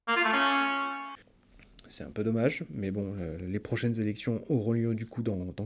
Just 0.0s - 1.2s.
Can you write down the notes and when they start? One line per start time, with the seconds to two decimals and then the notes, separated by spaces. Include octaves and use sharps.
0.08 A#3
0.16 F4
0.25 A3
0.33 C#4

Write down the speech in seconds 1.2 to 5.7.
C'est un peu dommage, mais bon, les prochaines élections auront lieu du coup dans, dans